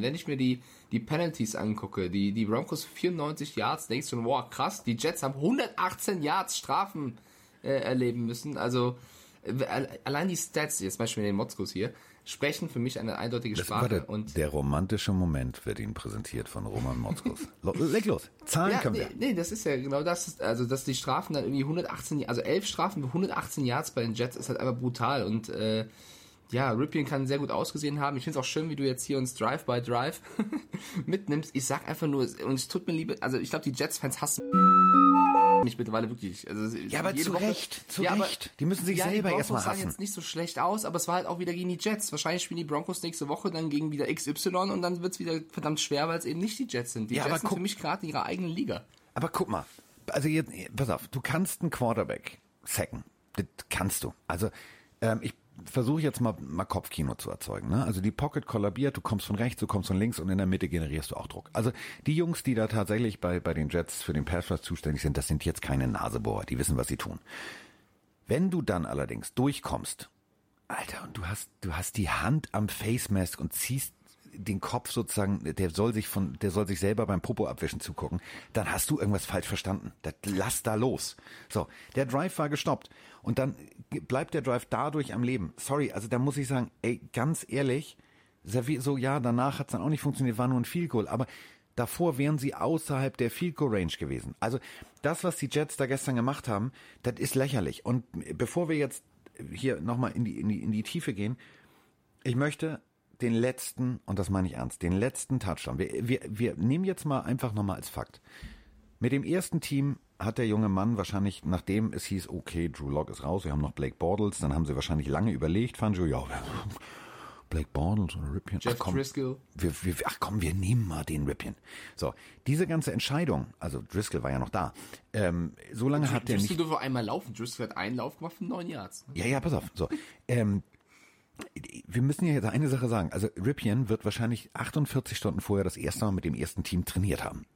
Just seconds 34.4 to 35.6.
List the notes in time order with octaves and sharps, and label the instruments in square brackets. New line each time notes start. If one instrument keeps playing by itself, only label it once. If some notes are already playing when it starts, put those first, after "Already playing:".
Already playing: [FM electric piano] C#4 B4
[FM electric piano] F#3 [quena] E6
[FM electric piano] C#4 [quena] D#6
[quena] A5
G#5
[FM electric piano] B4 [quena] A5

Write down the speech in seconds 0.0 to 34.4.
Wenn ich mir die, die Penalties angucke, die, die Broncos 94 Yards, denkst du, wow, krass, die Jets haben 118 Yards Strafen äh, erleben müssen. Also, allein die Stats, jetzt zum Beispiel in den Motzkos hier, sprechen für mich eine eindeutige Das Sprache. der, und der romantische Moment wird Ihnen präsentiert von Roman Motzkus. Leg los. Zahlen Ja, können nee, wir. nee, das ist ja genau das. Also, dass die Strafen dann irgendwie 118, also elf Strafen für 118 Yards bei den Jets ist halt einfach brutal. Und äh, ja, Ripien kann sehr gut ausgesehen haben. Ich finde es auch schön, wie du jetzt hier uns Drive by Drive mitnimmst. Ich sag einfach nur, und es tut mir lieb, also ich glaube, die Jets-Fans hassen